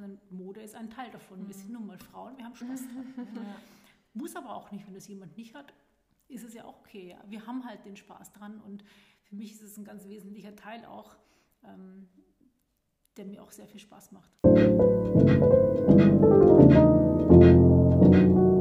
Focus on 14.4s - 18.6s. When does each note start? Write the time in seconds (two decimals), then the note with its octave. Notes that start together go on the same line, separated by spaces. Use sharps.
14.44 A1 A2 F#3 A3 D4 C5
14.62 C5
14.79 B4
15.15 G#1 F#2 C#3 E3 A3
15.42 B4
15.51 C5
15.87 G1 G2 E3 G#3 C4
16.22 A4
16.31 G4
16.41 F4
16.49 D#4
16.58 E2 C#3 F3 A3 D4
16.75 D#4
17.29 F1 F2 C3 E3 G#3 F4
18.00 F#2 D#3 F#3 B3 D4
18.36 F#4